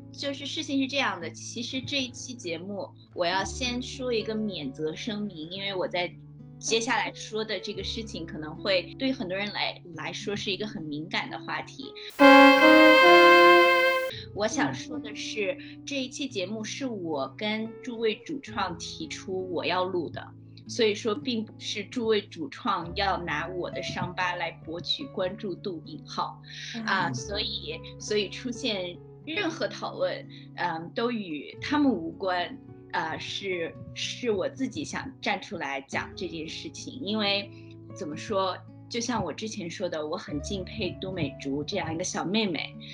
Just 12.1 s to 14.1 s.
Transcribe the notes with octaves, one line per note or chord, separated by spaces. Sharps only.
C#4 C5
D#4 C5
F4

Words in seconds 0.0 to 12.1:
就是事情是这样的，其实这一期节目我要先说一个免责声明，因为我在。接下来说的这个事情可能会对很多人来来说是一个很敏感的话题。